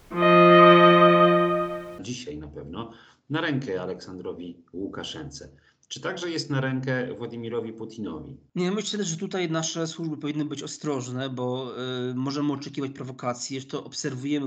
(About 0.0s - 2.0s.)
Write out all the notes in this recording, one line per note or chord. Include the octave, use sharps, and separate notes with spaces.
F3 D#5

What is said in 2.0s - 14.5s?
dzisiaj na pewno na rękę Aleksandrowi Łukaszence. Czy także jest na rękę Władimirowi Putinowi? Nie, myślę, że tutaj nasze służby powinny być ostrożne, bo y, możemy oczekiwać prowokacji. Jeszcze obserwujemy